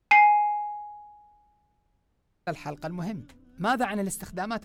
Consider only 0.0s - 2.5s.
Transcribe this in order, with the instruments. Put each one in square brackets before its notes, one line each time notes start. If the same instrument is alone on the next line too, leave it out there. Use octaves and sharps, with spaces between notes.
[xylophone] G#5 C7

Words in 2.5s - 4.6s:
الحلقة المهم. ماذا عن الاستخدامات